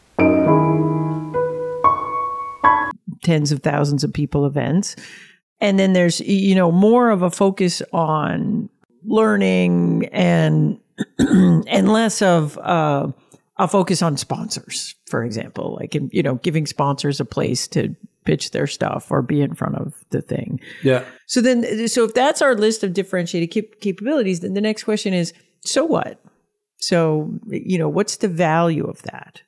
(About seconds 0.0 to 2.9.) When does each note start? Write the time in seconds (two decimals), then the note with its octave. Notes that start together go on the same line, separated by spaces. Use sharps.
0.19 F#2 D#4 D#5 D7
0.46 D#3 E4 G#4
1.34 B4
1.84 C#6
2.64 A5 B5 C#6 G#6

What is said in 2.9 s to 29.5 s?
tens of thousands of people events. And then there's, you know, more of a focus on learning and, and less of, uh, a focus on sponsors, for example, like, you know, giving sponsors a place to pitch their stuff or be in front of the thing. Yeah. So then, so if that's our list of differentiated cap- capabilities, then the next question is, so what? So, you know, what's the value of that?